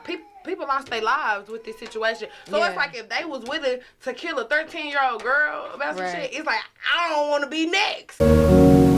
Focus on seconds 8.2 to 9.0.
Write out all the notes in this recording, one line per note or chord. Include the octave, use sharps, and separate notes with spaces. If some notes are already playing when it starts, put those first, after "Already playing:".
Already playing: D#2 A#4 C#5
C#3 F#3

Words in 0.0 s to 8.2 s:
people people lost their lives with this situation. So Yeah. it's like if they was willing to kill a thirteen year old girl about some Right. shit, it's like I don't want to be next,